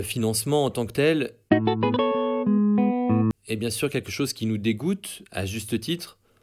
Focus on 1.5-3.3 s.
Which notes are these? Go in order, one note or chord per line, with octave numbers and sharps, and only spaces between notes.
A2 D#4 F#4
F#4 A4
B3 G#4 B4
B4
A4 C#5
B3
G#3
B3
A2